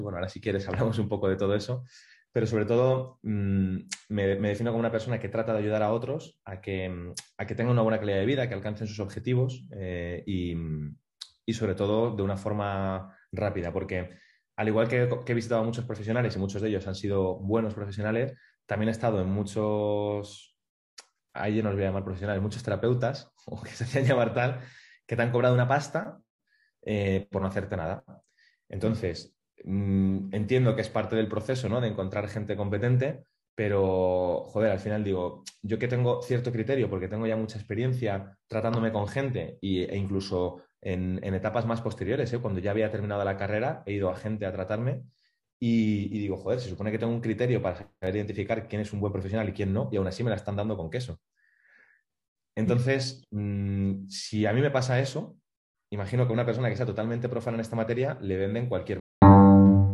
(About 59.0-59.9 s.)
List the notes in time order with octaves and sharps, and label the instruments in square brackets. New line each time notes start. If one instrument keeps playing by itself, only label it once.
[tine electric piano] G2